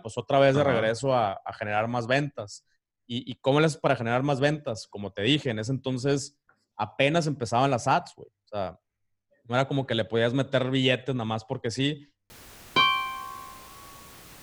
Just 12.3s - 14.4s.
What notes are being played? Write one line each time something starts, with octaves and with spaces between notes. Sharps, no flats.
G5 C6 C#6